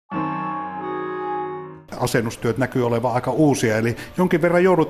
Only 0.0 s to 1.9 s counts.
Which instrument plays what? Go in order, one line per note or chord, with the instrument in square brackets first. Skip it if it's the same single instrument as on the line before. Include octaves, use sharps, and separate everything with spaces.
[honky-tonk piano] F#2 D#3 C4 [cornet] G#5 [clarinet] A5 [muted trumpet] C#6
[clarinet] F#4 [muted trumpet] G#4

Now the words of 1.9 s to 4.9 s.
asennustyöt näkyy olevan aika uusia, eli jonkin verran joudut